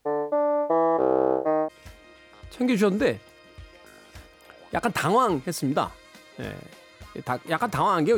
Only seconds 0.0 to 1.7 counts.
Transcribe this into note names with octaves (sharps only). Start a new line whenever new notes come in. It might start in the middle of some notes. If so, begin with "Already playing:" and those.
D3
D4
E3
C2
D#3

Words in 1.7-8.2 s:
챙겨주셨는데, 약간 당황했습니다. 예. 다, 약간 당황한 게요.